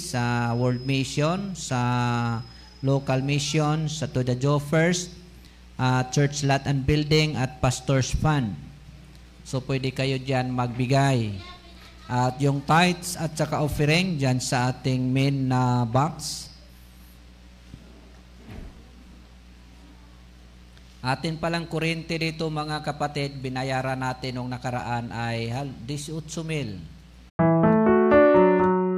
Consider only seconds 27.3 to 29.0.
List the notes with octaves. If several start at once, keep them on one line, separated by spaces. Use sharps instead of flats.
E3
A3
F#4
D4
F#3
F#3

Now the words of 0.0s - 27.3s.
sa World Mission, sa local mission, sa To the Joe First, uh, Church Lot and Building at Pastor's Fund. So pwede kayo dyan magbigay. At yung tithes at saka offering dyan sa ating main na box. Atin palang kurente dito mga kapatid, binayaran natin nung nakaraan ay hal- 18 mil.